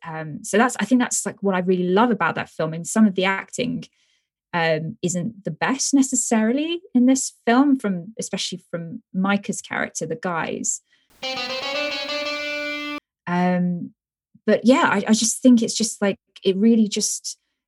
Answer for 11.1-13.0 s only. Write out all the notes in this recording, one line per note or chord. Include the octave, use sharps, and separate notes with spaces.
C4
B3
C4
C#4
D4
C#4
D4
D4